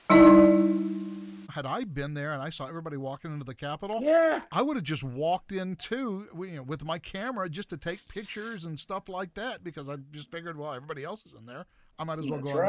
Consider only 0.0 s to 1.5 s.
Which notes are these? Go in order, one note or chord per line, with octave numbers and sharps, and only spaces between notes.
G3 D#4 E4 D5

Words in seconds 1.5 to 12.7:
had I been there and I saw everybody walking into the Capitol, yeah, I would have just walked in too, you know, with my camera just to take pictures and stuff like that because I just figured, well, everybody else is in there. I might as well That's go right.